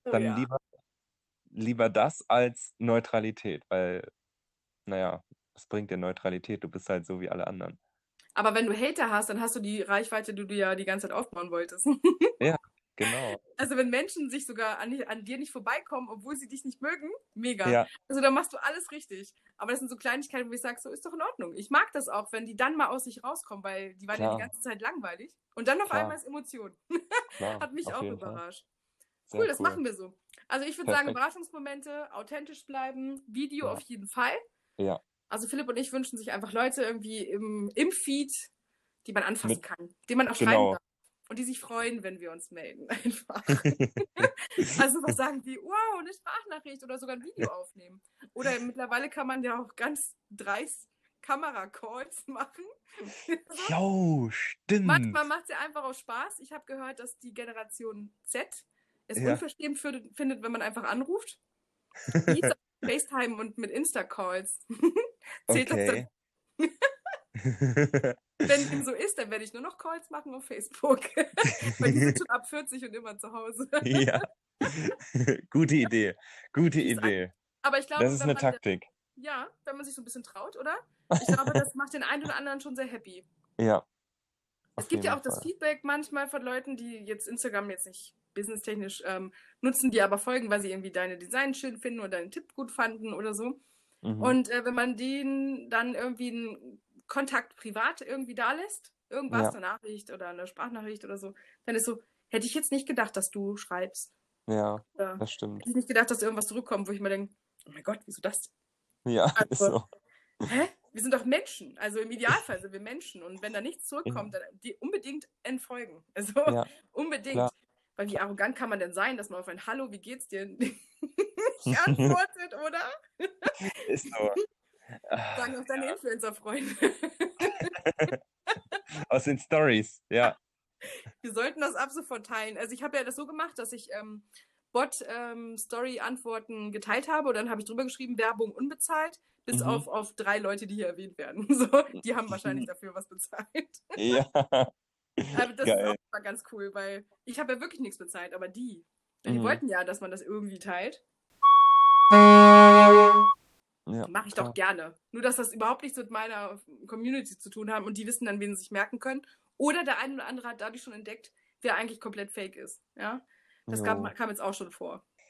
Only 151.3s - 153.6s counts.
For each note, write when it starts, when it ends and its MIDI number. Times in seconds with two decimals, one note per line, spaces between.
151.43 153.31 85
152.12 153.22 56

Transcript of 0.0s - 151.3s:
Oh Dann ja. lieber, lieber das als Neutralität, weil, naja, was bringt dir Neutralität? Du bist halt so wie alle anderen. Aber wenn du Hater hast, dann hast du die Reichweite, die du ja die ganze Zeit aufbauen wolltest. Genau. Also wenn Menschen sich sogar an, an dir nicht vorbeikommen, obwohl sie dich nicht mögen, mega. Ja, Also da machst du alles richtig. Aber das sind so Kleinigkeiten, wo ich sage, so ist doch in Ordnung. Ich mag das auch, wenn die dann mal aus sich rauskommen, weil die waren ja Klar. die ganze Zeit langweilig. Und dann auf Klar. einmal ist Emotion. Hat mich auf auch jeden Fall. Sehr Cool, das machen wir so. Also ich würde sagen. Überraschungsmomente, authentisch bleiben, Video Ja. auf jeden Fall. Ja. Also Philipp und ich wünschen sich einfach Leute irgendwie im, im Feed, die man anfassen Mit- kann, die man auch schreiben Genau. darf. Und die sich freuen, wenn wir uns melden. Einfach. Also was sagen die, wow, eine Sprachnachricht oder sogar ein Video aufnehmen. Oder mittlerweile kann man ja auch ganz dreist Kameracalls machen. Jo, stimmt. Manchmal macht es ja einfach auch Spaß. Ich habe gehört, dass die Generation Z es Ja. unverschämt für, findet, wenn man einfach anruft. FaceTime und mit Insta-Calls. Zählt Okay. das dann? Wenn dem so ist, dann werde ich nur noch Calls machen auf Facebook. Weil die sind schon ab 40 und immer zu Hause. ja. Gute Idee. Gute Idee. Aber ich glaube, Das ist eine Taktik. ja, wenn man sich so ein bisschen traut, oder? Ich glaube, das macht den einen oder anderen schon sehr happy. Ja. Es gibt ja auch das Fall. Feedback manchmal von Leuten, die jetzt Instagram jetzt nicht businesstechnisch ähm, nutzen, die aber folgen, weil sie irgendwie deine Designs schön finden oder deinen Tipp gut fanden oder so. Mhm. Und äh, wenn man denen dann irgendwie einen Kontakt privat irgendwie da lässt, irgendwas, Ja. eine Nachricht oder eine Sprachnachricht oder so, dann ist so, hätte ich jetzt nicht gedacht, dass du schreibst. Ja, Oder das stimmt. hätte ich nicht gedacht, dass irgendwas zurückkommt, wo ich mir denke, oh mein Gott, wieso das? Ja, Also- ist so. Hä? Wir sind doch Menschen. Also im Idealfall sind wir Menschen. Und wenn da nichts zurückkommt, dann die unbedingt entfolgen. Also ja, unbedingt. Klar. Weil wie arrogant kann man denn sein, dass man auf ein Hallo, wie geht's dir nicht antwortet, oder? Ist so. Sagen auch deine ja. Influencer-Freunde. Aus den Stories, ja. Wir sollten das ab sofort teilen. Also ich habe ja das so gemacht, dass ich ähm, Bot-Story-Antworten ähm, geteilt habe und dann habe ich drüber geschrieben, Werbung unbezahlt, bis mhm. auf, auf drei Leute, die hier erwähnt werden. So, die haben wahrscheinlich dafür was bezahlt. Ja. aber das Geil. ist auch mal ganz cool, weil ich habe ja wirklich nichts bezahlt, aber die, die mhm. wollten ja, dass man das irgendwie teilt.